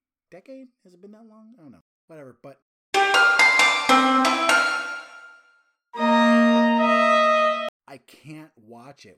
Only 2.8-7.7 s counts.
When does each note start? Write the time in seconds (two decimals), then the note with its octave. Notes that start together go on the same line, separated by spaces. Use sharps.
2.94 G4
3.14 F6
3.39 C6
3.59 D6
3.89 C4
4.25 E4
4.49 F6
5.96 A#3 D#5 A#5
6.80 D#5 E5